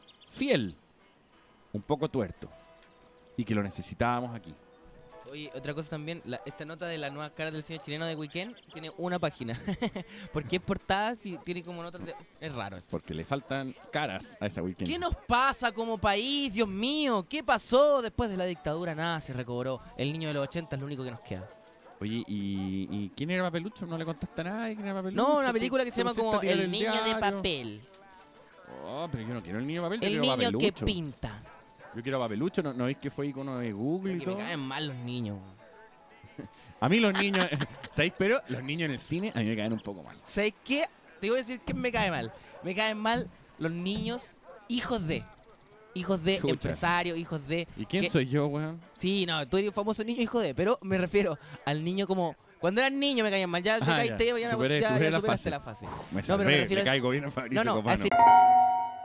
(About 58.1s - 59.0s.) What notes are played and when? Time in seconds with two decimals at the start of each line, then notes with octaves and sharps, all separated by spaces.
58.11 F5
58.19 A#5
58.27 F#5